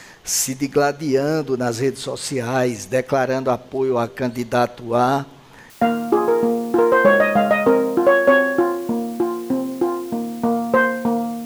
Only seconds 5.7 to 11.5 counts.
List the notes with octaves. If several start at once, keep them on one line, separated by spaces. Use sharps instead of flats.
A#3 F5
F4 G#4
A#4
A#3
F4 A#4
C5
G#3 C#5
D#5
G#3 F5
D#5
C4 A#4
F4
C#5
C4 C#5
F4
A#3
F4
C4
F4
A#3
A#3
A#3 C5
A#3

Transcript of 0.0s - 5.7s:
se digladiando nas redes sociais, declarando apoio a candidato A